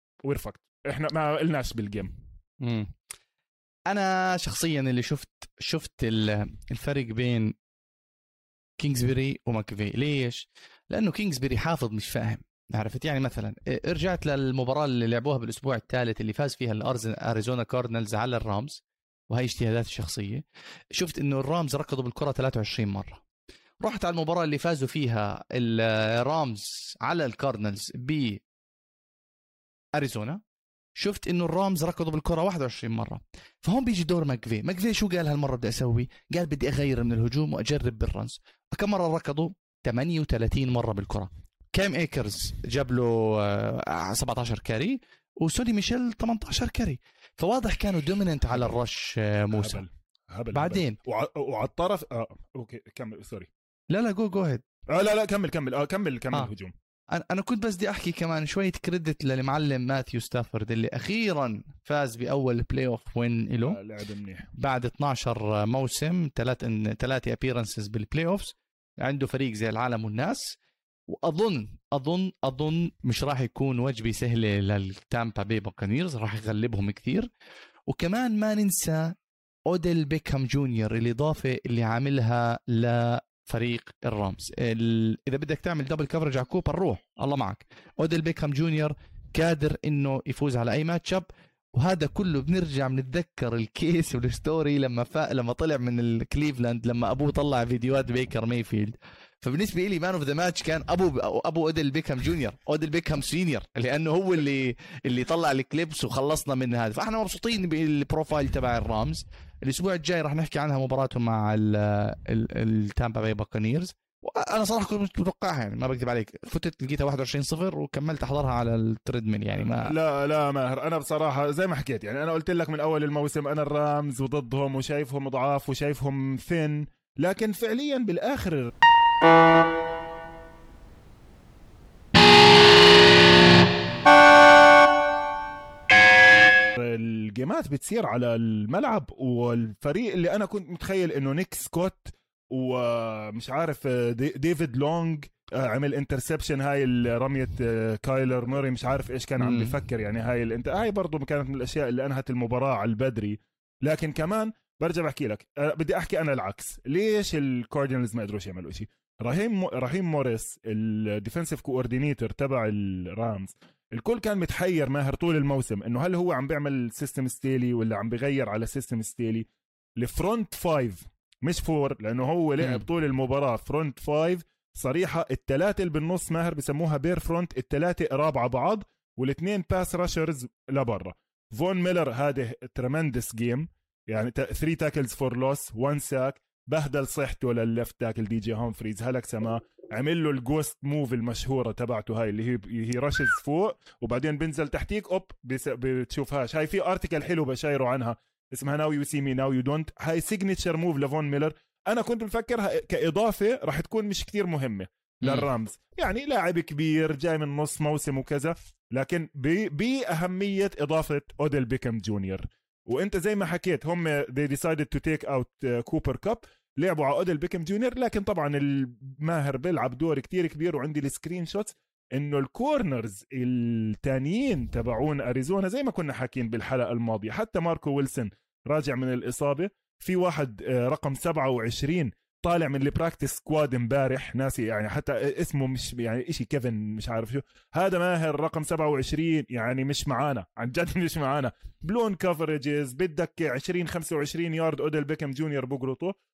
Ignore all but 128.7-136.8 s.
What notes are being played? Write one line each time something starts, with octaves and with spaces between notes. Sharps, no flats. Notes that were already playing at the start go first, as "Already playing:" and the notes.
A#5
E3
F3 G#4
D4 F#5 G5 C#6
C5 F#5 G#6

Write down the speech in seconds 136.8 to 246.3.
ال game ات بتصير على الملعب والفريق اللي أنا كنت متخيل إنه نيك سكوت ومش عارف دي ديفيد لونج عمل interception هاي رمية كايلر موراي مش عارف إيش كان عم. بفكر يعني هاي ال int هاي برضه كانت من الأشياء اللي أنهت المباراة على البدري لكن كمان برجع بحكي لك أه بدي أحكي أنا العكس ليش الكاردينالز ما قدروش يعملوا شيء رحيم رحيم موريس ال defensive coordinator تبع الرامز الكل كان متحير ماهر طول الموسم إنه هل هو عم بيعمل system ستيلي ولا عم بغير على system ستيلي ال front five مش four لأنه هو لعب. طول المباراة front five صريحة الثلاثه اللي بالنص ماهر بسموها bear front الثلاثه قراب على بعض والاثنين pass rushers لبرا. فون ميلر هذا tremendous game يعني 3 tackles for loss 1 sack بهدل صحته للل left tackle دي جي هومفريز هلك سما عمل له ال ghost move المشهورة تبعته هاي اللي هي هي rushes فوق وبعدين بنزل تحتيك أوب بتشوفهاش. هاي في article حلو بشايره عنها اسمها now you see me now you don't هاي signature move لفون ميلر. أنا كنت مفكرها كإضافة راح تكون مش كتير مهمة للرامز يعني لاعب كبير جاي من نص موسم وكذا لكن بأهمية إضافة أوديل بيكم جونيور. وأنت زي ما حكيت هم they decided to take out كوبر كاب لعبوا على أوديل بيكم جونيور لكن طبعا الماهر بيلعب دور كتير كبير وعندي ال screenshots إنه ال corners التانيين تبعون أريزونا زي ما كنا حاكين بالحلقة الماضية. حتى ماركو ويلسون راجع من الإصابة. في واحد آه، رقم 27 طالع من ال practice squad امبارح ناسي يعني حتى اسمه مش يعني إشي كيفن مش عارف شو. هذا ماهر رقم 27 يعني مش معانا عن جد مش معانا. blown coverages بدك 20 25 يارد اوديل بيكم جونيور بقرطه.